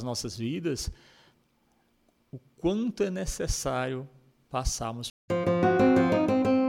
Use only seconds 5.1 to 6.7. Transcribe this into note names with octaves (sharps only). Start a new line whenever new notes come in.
F3
F3
F#4
C4
F3
D#4
C4
C4